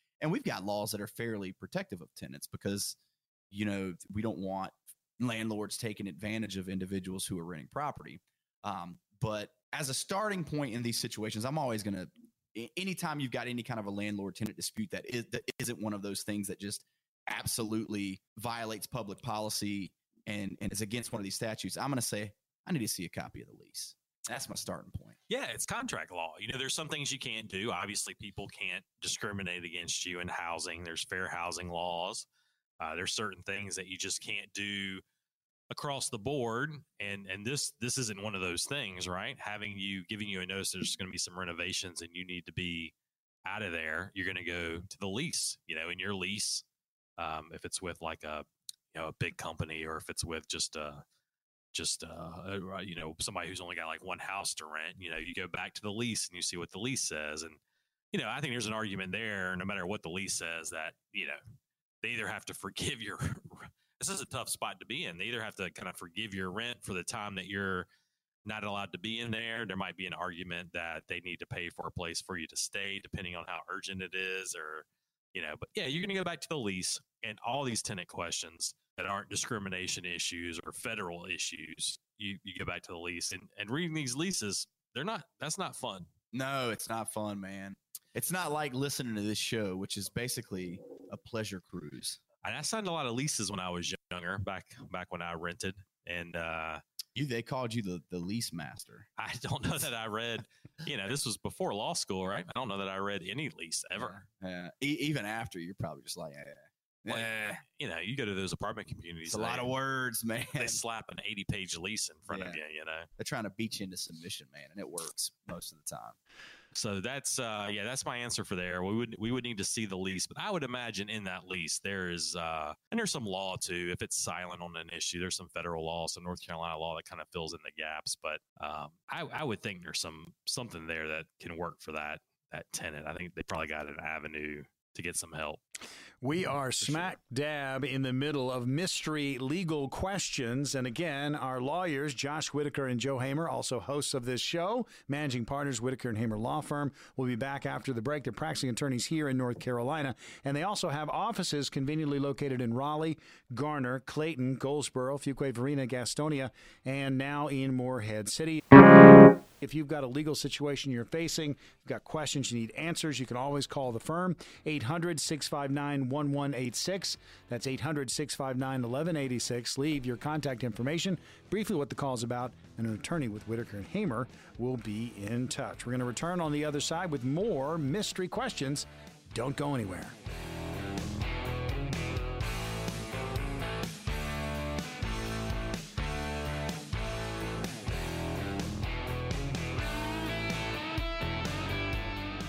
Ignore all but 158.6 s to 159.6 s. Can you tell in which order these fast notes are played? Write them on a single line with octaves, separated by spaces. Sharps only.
C#3 G3 F3 G#3